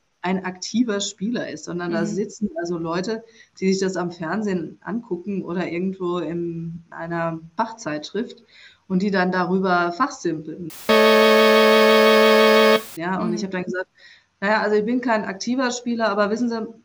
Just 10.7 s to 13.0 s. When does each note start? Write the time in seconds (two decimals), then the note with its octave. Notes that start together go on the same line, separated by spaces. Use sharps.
10.89 A3 C#5 D#5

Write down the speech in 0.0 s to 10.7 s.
Ein aktiver Spieler ist, sondern mhm. da sitzen also Leute, die sich das am Fernsehen angucken oder irgendwo in einer Fachzeitschrift und die dann darüber fachsimpeln.